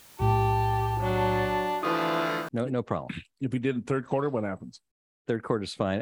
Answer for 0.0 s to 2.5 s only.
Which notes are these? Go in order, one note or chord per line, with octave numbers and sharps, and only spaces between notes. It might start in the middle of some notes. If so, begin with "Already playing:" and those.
B1 A2 G4 A5
F#3 D4
D3 E3 F3 A3 D#6